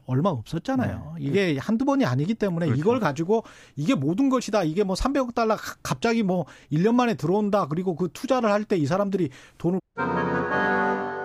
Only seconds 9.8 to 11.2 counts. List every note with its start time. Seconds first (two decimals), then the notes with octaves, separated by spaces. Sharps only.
9.97 F2 C#3 F#3 B3 A#4 C5
10.16 C#5 D#5
10.33 B4 C#5
10.50 G2 D3 G3 B3 D4 C#5 D#5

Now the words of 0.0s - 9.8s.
얼마 없었잖아요. 이게 한두 번이 아니기 때문에 그렇죠. 이걸 가지고 이게 모든 것이다. 이게 뭐 300억 달러 가- 갑자기 뭐 1년 만에 들어온다. 그리고 그 투자를 할때이 사람들이 돈을